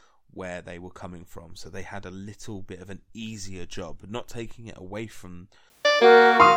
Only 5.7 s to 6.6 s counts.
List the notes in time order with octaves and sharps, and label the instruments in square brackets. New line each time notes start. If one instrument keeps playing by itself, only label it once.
[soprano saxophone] D5
[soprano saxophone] A#3 [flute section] F#4 A#4
[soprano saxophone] F5 [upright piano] C6 C#6 D#6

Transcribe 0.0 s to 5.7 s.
where they were coming from. So they had a little bit of an easier job, not taking it away from